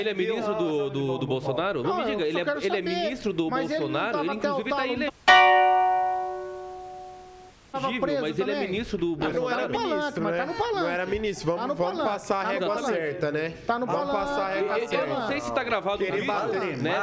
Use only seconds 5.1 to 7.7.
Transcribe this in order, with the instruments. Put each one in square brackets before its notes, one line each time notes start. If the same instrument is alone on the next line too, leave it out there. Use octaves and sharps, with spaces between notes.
[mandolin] F#4 D5 A#5 B5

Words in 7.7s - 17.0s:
preso mas ele é ministro do Não, não era ministro, mas né? tá no palanque. Não era ministro. Vamos, Tá no vamos palanque, passar a tá no régua palanque. certa, né? Tá no Vamos palanque. passar a Eu, régua eu certa. não sei se está gravado Querer isso, bater né?